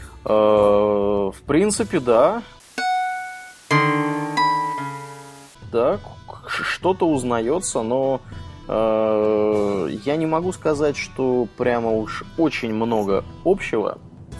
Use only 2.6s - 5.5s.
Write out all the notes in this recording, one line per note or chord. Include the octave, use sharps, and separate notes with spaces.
F#5
D3 D#3 C6
B5
C#3